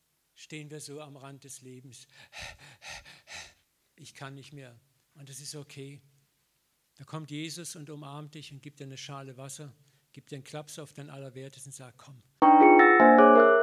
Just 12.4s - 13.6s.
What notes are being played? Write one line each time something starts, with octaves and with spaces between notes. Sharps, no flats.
D4 D#4 B4 G5 A#5 C#6
F4 G#4 B4 C#7
F#5 E6 A6 A#6
A#3 D4 C5 E5 G#5
G#4 C#5 D6 F#6
A#4 E5 F#6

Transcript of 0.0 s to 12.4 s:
stehen wir so am Rand des Lebens. Ich kann nicht mehr. Und das ist okay. Da kommt Jesus und umarmt dich und gibt dir eine Schale Wasser gib dir einen Klaps auf dein Allerwertes und sag, komm,